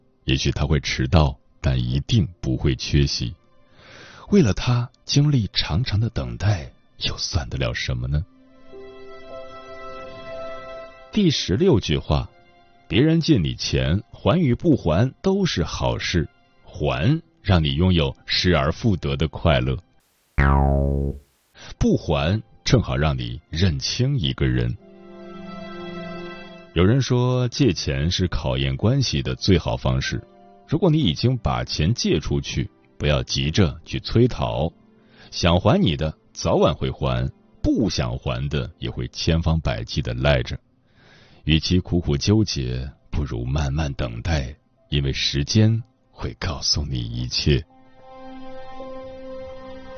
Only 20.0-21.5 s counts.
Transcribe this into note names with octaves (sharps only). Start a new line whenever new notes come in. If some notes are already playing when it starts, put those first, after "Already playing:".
C#2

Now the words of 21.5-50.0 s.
不还正好让你认清一个人。有人说，借钱是考验关系的最好方式。如果你已经把钱借出去，不要急着去催讨，想还你的早晚会还，不想还的也会千方百计的赖着。与其苦苦纠结，不如慢慢等待，因为时间会告诉你一切。